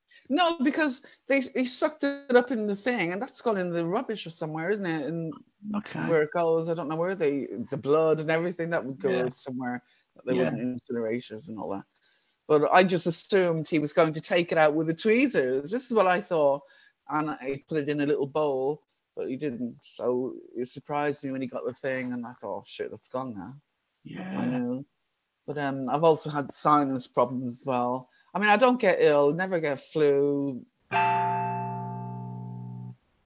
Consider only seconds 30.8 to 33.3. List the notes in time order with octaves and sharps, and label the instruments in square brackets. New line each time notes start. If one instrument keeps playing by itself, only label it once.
[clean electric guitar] B1 G4 F5 A5